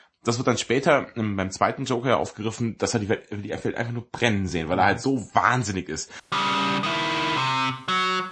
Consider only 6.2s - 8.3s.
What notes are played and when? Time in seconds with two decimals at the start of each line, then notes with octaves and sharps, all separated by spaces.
6.32 C#3 G3
6.83 D#3 E4
7.37 C3
7.88 F#3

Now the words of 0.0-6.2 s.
Das wird dann später ähm, beim zweiten Joker ja aufgegriffen, dass er die Welt, die Welt einfach nur brennen sehen, weil er halt so wahnsinnig ist.